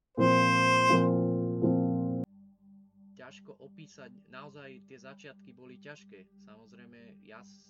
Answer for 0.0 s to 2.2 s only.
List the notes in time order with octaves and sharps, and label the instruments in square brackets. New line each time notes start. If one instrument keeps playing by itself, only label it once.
[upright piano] A#2 F3 C4 F4 [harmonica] C5
[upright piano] A#2 F3 C4 F4
A#2 F3 C4 F4